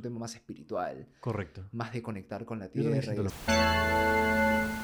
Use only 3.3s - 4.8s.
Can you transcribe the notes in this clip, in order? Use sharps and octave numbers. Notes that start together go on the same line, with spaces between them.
E2 A3 C#5 A5 F#6 C7